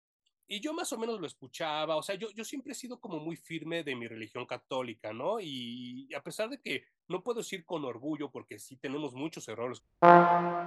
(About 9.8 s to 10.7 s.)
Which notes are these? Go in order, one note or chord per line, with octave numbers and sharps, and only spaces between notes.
F3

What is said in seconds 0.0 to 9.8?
Y yo más o menos lo escuchaba, o sea, yo, yo siempre he sido como muy firme de mi religión católica, ¿no? Y, a pesar de que no puedo decir con orgullo, porque sí tenemos muchos errores